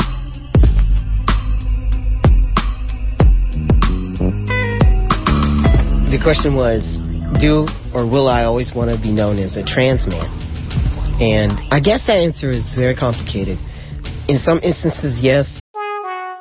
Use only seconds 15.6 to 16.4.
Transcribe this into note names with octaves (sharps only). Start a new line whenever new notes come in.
G#4
F#4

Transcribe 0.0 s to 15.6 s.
The question was, do or will I always want to be known as a trans man? And I guess that answer is very complicated. In some instances, yes.